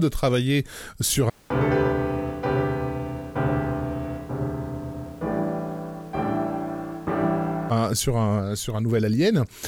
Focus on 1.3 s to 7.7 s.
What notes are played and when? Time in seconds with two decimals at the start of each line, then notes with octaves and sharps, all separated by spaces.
1.50 E1 D2 C3 B4
1.61 A4
1.71 G4 B4
2.43 E1 D2 C3 G4 B4
3.35 E1 D2 C3 G4 B4
4.29 E1 D2 C3
5.21 A1 A2 E3 G3 D4 B4 D5
6.13 A1 A2 E3 G3 D4 E5 G5
7.07 A1 A2 E3 G3 D4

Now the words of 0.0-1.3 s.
de travailler sur